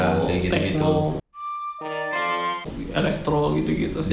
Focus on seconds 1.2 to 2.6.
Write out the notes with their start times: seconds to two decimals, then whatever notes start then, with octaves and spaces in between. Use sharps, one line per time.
1.35 D6
1.81 D#3 D5 A#5
2.13 F2 C5 F5 C6